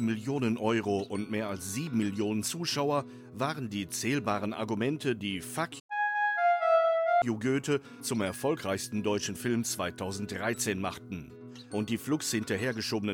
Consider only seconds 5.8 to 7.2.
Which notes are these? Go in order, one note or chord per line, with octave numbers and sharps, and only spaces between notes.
G#5
G#5
F5
E5
E5
F5